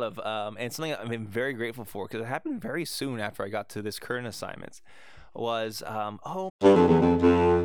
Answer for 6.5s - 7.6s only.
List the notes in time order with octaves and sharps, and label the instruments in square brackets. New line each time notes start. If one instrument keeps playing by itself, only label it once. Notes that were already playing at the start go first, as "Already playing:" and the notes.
[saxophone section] G2
F2
E2
F2
F2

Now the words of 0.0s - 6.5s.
of, um, and something I've been very grateful for, because it happened very soon after I got to this current assignment, was um, oh